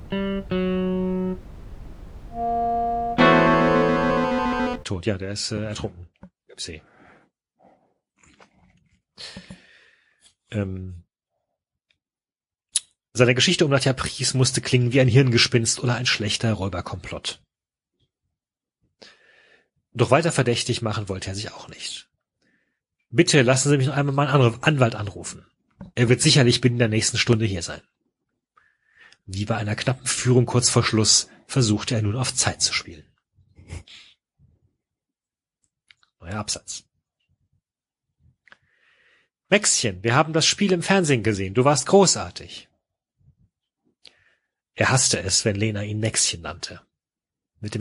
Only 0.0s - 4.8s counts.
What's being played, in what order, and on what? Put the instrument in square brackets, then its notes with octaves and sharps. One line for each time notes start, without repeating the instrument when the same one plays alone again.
[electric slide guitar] G3
F#3
[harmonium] A#3
[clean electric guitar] E3 A3 F#4 [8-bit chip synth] B3 [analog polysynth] A4 C5 [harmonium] C#5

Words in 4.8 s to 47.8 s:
tot, ja, der ist äh, ertrunken. Im See. Ähm, seine Geschichte um Nadja Pries musste klingen wie ein Hirngespinst oder ein schlechter Räuberkomplott. Doch weiter verdächtig machen wollte er sich auch nicht. Bitte lassen Sie mich noch einmal meinen Anwalt anrufen. Er wird sicherlich binnen der nächsten Stunde hier sein. Wie bei einer knappen Führung kurz vor Schluss versuchte er nun auf Zeit zu spielen. Neuer Absatz. Maxchen, wir haben das Spiel im Fernsehen gesehen. Du warst großartig. Er hasste es, wenn Lena ihn Maxchen nannte. Mit dem